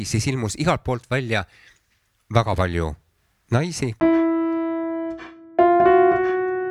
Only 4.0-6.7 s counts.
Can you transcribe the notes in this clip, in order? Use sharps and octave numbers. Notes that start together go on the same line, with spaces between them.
E4
F4
F4
F#4
F#4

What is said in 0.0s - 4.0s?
siis ilmus igalt poolt välja väga palju naisi,